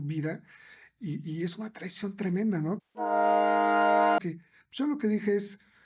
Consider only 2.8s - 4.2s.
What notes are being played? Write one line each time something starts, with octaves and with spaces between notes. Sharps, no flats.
G#3 D#4 A#4 F5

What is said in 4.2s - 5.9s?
Que yo lo que dije es,